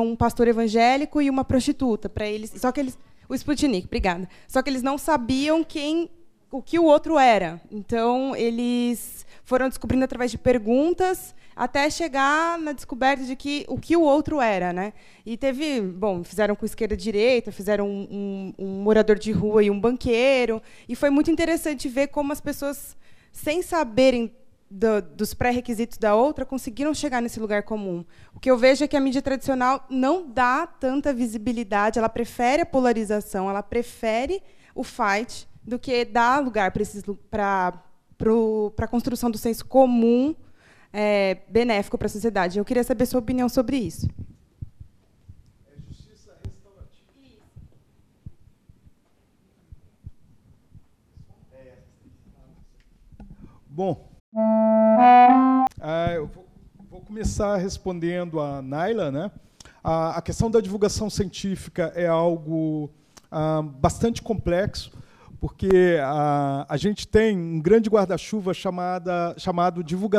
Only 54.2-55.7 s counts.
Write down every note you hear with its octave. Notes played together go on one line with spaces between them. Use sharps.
A3
B3
C4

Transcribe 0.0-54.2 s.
um pastor evangélico e uma prostituta para eles, só que eles, o Sputnik, obrigada. Só que eles não sabiam quem, o que o outro era. Então eles foram descobrindo através de perguntas até chegar na descoberta de que o que o outro era, né? E teve, bom, fizeram com esquerda e direita, fizeram um, um, um morador de rua e um banqueiro, e foi muito interessante ver como as pessoas, sem saberem do, dos pré-requisitos da outra conseguiram chegar nesse lugar comum. O que eu vejo é que a mídia tradicional não dá tanta visibilidade, ela prefere a polarização, ela prefere o fight do que dar lugar para a construção do senso comum é, benéfico para a sociedade. Eu queria saber sua opinião sobre isso. É justiça restaurativa. Bom,